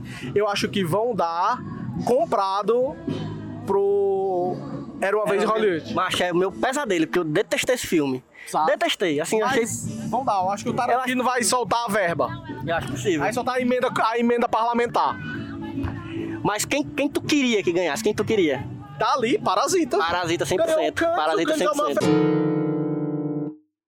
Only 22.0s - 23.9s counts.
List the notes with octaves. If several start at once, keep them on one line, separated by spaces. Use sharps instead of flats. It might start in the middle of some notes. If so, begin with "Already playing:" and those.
D3 D#3 F3 G#4 A#4 B4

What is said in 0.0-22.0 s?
Eu acho que vão dar comprado pro. Era uma vez em Hollywood. Macho, é o meu pesadelo, porque eu detestei esse filme. Sabe? Detestei, assim, eu achei. Mas vão dar, eu acho que o Tarantino vai soltar a verba. Eu acho possível. Vai soltar a emenda, a emenda parlamentar. Mas quem, quem tu queria que ganhasse? Quem tu queria? Tá ali, Parasita. Parasita 100%. Ganhou o Cannes, Parasita o Cannes é o maior 100%.